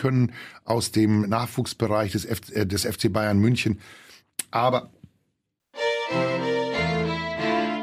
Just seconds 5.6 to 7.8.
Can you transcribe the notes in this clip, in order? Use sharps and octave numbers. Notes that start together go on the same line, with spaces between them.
A#4 D5
C3 F3 C4 E4 C5 E5
A#4 D5
E2 E3 A3 F4
E4
D3 A3 E4 F4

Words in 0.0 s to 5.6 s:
können aus dem Nachwuchsbereich des, F, äh, des FC Bayern München. Aber